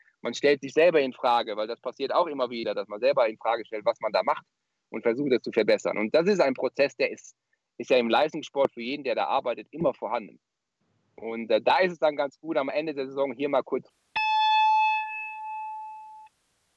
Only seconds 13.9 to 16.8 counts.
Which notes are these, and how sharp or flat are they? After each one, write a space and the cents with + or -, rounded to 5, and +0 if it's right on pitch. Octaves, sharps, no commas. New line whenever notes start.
A5 -25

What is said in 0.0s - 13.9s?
Man stellt sich selber in Frage, weil das passiert auch immer wieder, dass man selber in Frage stellt, was man da macht und versucht, es zu verbessern. Und das ist ein Prozess, der ist, ist ja im Leistungssport für jeden, der da arbeitet, immer vorhanden. Und äh, da ist es dann ganz gut, am Ende der Saison hier mal kurz